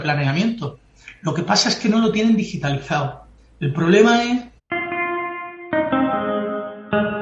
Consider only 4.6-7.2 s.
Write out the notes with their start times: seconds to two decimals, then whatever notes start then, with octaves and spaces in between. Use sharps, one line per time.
4.72 F4
4.92 F4
5.73 D#4
5.92 C4
6.13 G#3
6.93 G#3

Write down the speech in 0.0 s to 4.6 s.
planeamiento. Lo que pasa es que no lo tienen digitalizado. El problema es